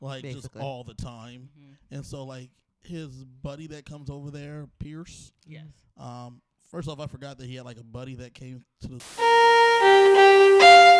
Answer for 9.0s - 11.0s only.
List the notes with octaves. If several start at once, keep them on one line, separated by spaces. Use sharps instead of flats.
A#4
G4
G4
F5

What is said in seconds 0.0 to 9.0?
Like just Basically. all the time. Mhm. And so like his buddy that comes over there, Piers. Yes. Um, first off, I forgot that he had like a buddy that came to the